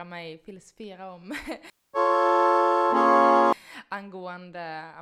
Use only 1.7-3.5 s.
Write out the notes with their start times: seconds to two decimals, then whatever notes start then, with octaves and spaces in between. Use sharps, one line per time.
1.94 F4 A4 C#5
2.91 A#3 C#4 F4 G#4 C#5